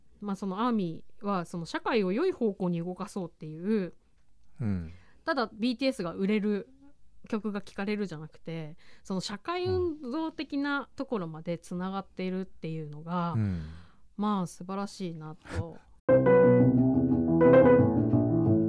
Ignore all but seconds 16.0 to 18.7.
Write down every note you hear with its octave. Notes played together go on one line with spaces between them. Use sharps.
C2 C5
F#3 B4
B2
C2
C3
E2
E2
E3
B4
C3
C5
E2 B4
A2
A#1
A#1
E3
A2